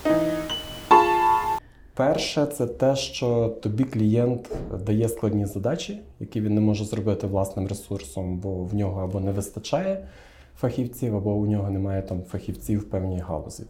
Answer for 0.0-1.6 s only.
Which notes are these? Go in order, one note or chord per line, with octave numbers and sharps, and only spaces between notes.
E3 D#4
F#7
F4 G#4 A5 B5 C#6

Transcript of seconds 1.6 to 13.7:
Перше, це те, що тобі клієнт дає складні задачі, які він не може зробити власним ресурсом, бо в нього або не вистачає фахівців, або у нього немає там фахівців в певній галузі.